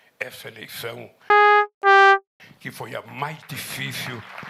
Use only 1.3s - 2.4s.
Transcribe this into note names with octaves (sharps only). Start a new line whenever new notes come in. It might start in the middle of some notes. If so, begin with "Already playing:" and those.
Already playing: G#4
G4